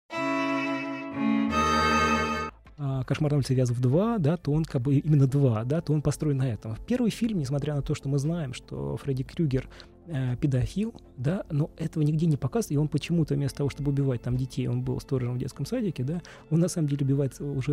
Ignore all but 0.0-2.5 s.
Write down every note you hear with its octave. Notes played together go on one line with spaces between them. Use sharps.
C#3 E4
C#3 A3
D#2 A4 D#5 E6 G6